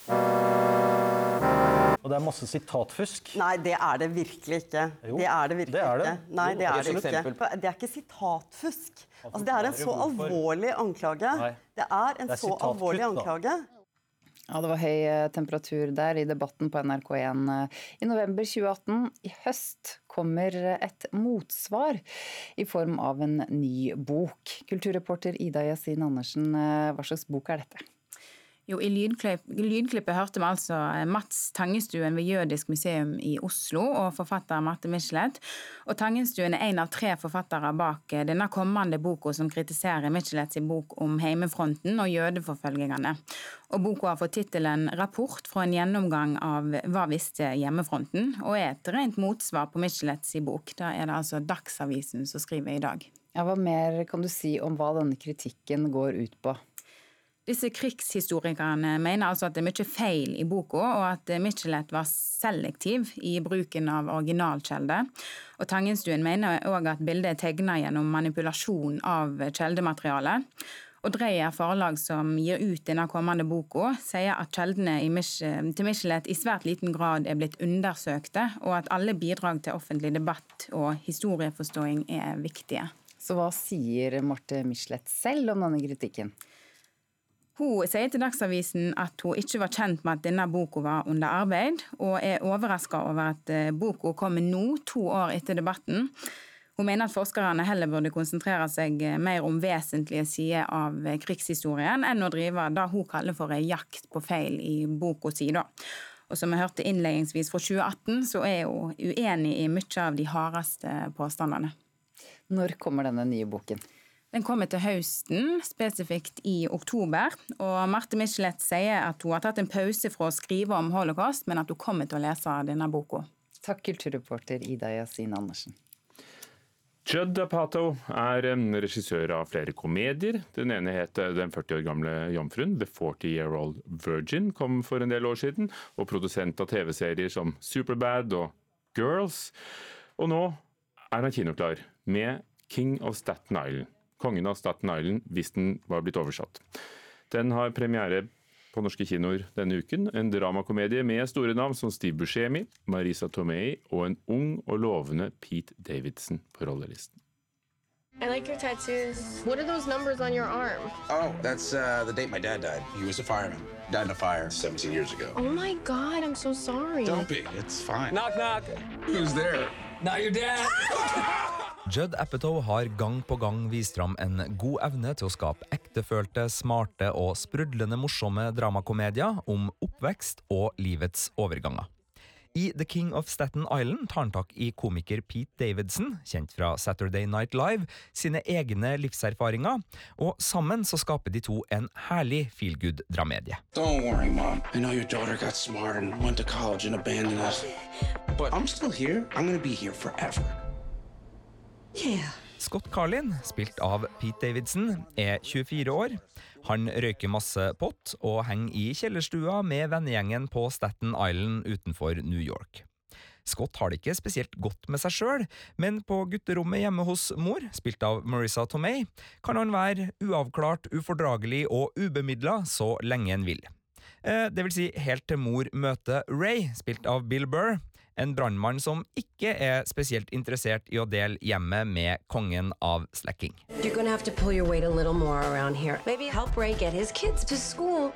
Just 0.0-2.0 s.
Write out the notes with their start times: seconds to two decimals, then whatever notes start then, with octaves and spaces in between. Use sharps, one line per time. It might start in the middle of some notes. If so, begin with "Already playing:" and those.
0.08 B2 G3 A#3
1.39 D2 C3 D#3 G3 C4